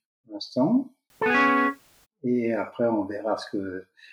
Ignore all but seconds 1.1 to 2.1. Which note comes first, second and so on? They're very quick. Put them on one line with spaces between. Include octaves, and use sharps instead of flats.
A4 B3 G#4 C#4